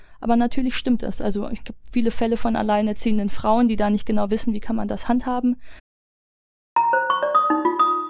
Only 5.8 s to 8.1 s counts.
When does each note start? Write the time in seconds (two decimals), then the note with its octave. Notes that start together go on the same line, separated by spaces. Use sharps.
6.76 A#5
6.93 C5
7.10 C#6
7.23 D5
7.35 D#6
7.50 D#4
7.65 F4
7.79 D#6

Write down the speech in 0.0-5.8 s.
Aber natürlich stimmt das. Also ich gibt viele Fälle von alleinerziehenden Frauen, die da nicht genau wissen, wie kann man das handhaben.